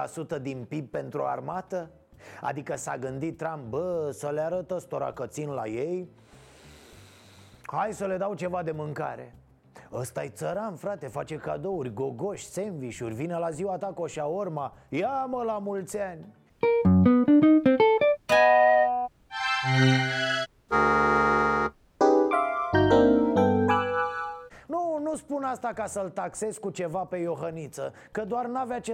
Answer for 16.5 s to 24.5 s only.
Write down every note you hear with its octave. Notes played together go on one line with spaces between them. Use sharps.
A#4
F#2
B3
D4
D#4
C4
A4
D5
B3 D#5 G#5
G5 A5 C6 E6 G6
C3 G5 F#6 A#6 C7
E5 F#6 G#6
D2 F#4 G#4 A#4
C#4 D#4 G4 G#4 B4
E5 F5 C6 D6
G1 D#4 F#4 A#5 G6
A#3 C4 D4 D#4 A#4 E5
G2 B3 A4 G5
B4 G#5 D6 E6 F#6